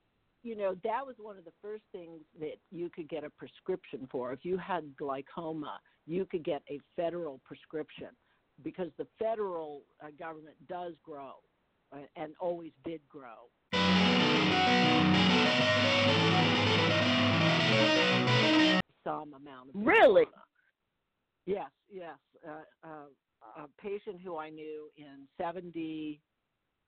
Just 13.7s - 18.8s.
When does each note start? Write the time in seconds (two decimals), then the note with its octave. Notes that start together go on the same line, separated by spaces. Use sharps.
13.73 F#2 B4
13.88 F#3
13.96 G#4
14.05 B3
14.20 D#3 A4
14.35 F#2 G#4
14.51 F#3 F#4
14.67 B3
14.82 D#3
14.98 F#2
15.14 F#3 G#4
15.29 B3 A4
15.45 D#3 D#5
15.61 G#2 D#5
15.76 B3
15.84 C#5
15.93 G#2
16.08 E3 A4
16.19 G#2 A4
16.31 F#4
16.39 B3 G#4
16.55 G#2 G#4
16.66 E3 A4
16.78 B4
16.86 G#2 D#5
17.02 B3 E5
17.17 G#2
17.33 E3
17.41 D#5
17.49 B2 E5
17.60 A3 E5
17.73 C#5
17.80 D#4 D#5
17.96 F#3 B4
18.11 B2
18.27 A3 B4
18.43 D#4 D#5
18.53 E5
18.59 F#3 D#5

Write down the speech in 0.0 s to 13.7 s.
you know, that was one of the first things that you could get a prescription for. If you had glaucoma, you could get a federal prescription because the federal uh, government does grow uh, and always did grow